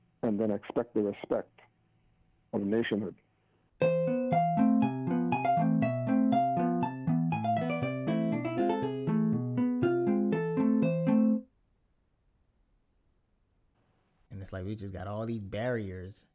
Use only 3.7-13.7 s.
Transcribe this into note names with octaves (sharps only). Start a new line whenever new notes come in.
E3 C5
B3
E3 F5
A3 C4
C3 G#5
F3 B3
C3 G#5
F5
E3 A3 C4
B2 E5
A3 C4
C3 F5
F3 B3
C3 A5
E3 B3
A2 G#5
F5
E3 B3 E5
D5
C3 D5
E3 A3 C4 E4
B2 D4
E4
G#3 C4 F4
A4
C3 G#4
E3 A3
B2
B3
C3 F4
G#3 C4
E3 A4
A3 C4
E3 C5
A3 C4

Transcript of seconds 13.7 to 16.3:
And it's like we just got all these barriers